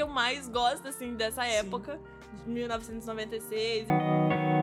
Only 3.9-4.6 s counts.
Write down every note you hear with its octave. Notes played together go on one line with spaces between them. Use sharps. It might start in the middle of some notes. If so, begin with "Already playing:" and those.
Already playing: D#3 F#3 B3
D#5
D#3 F#3 B3 C#5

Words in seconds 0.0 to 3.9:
eu mais gosto, assim, dessa época. De 1996